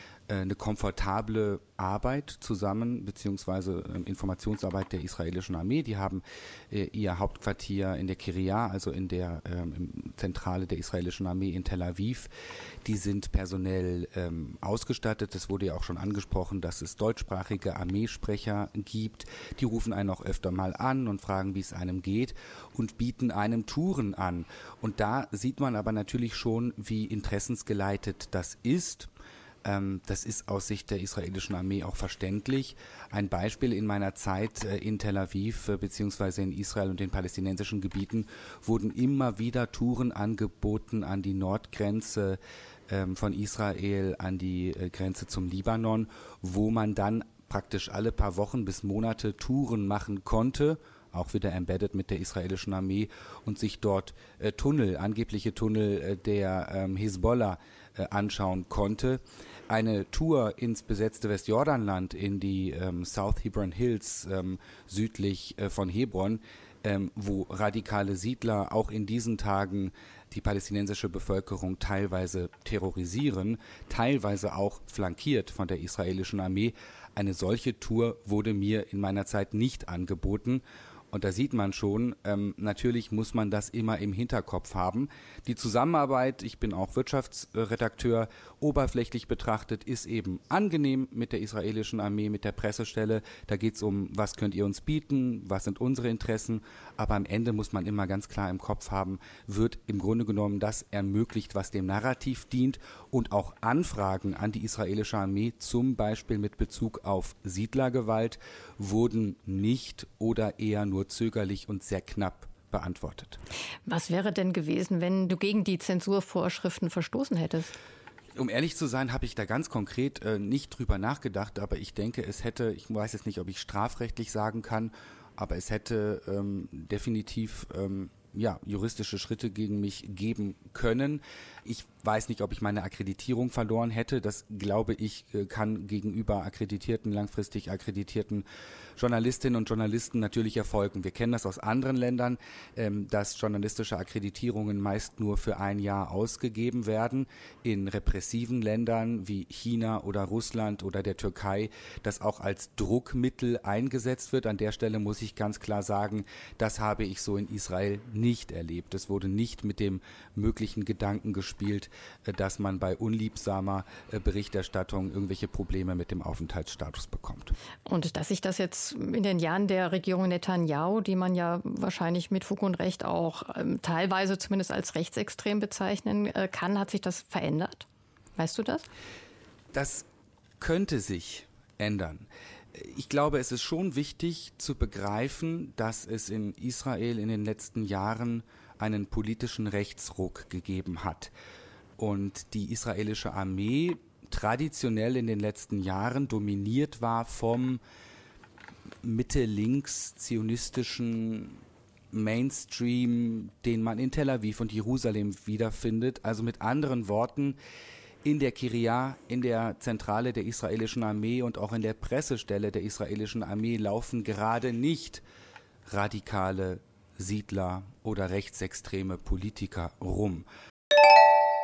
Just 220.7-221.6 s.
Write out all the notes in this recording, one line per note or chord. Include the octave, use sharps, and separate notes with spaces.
D5
A5
G5
A5
E5